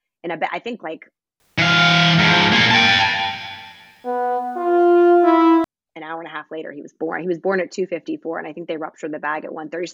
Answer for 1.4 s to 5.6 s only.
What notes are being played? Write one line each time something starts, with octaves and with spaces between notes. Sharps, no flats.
E3 F5
G#2 F3
A#3 F4
G5 A5
B3
F4
E4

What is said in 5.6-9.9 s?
an hour and a half later he was born. He was born at 254 and i think they ruptured the bag at 130 so